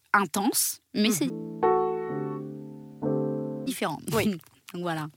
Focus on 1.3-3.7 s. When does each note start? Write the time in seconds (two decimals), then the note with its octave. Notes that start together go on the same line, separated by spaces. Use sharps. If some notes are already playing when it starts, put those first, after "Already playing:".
Already playing: E3 A3 D4
1.63 F#4 A4
2.09 D3 A3 C4 G4
3.02 D3 A3 C4 G4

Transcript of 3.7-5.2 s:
différent. Oui. Donc voilà.